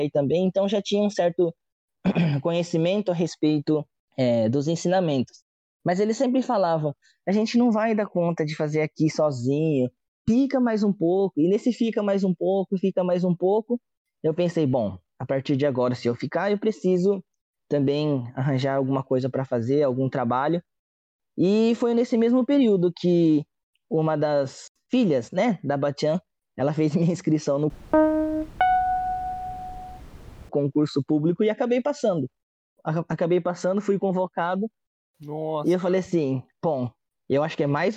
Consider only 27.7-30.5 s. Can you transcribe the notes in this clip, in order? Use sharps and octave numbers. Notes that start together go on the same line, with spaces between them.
D#4
F#5